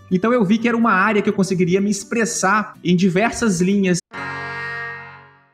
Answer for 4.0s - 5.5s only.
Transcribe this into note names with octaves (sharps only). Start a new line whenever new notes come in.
F#2 C#3 A#3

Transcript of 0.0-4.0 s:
Então eu vi que era uma área que eu conseguiria me expressar em diversas linhas